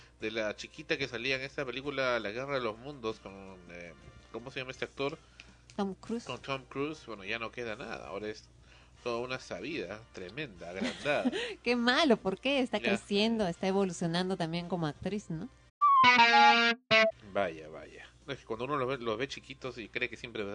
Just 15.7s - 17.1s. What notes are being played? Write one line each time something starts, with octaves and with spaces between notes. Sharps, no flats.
D6
C#6
C6
B3 B5
A#3 A#5
G#5
A3 E5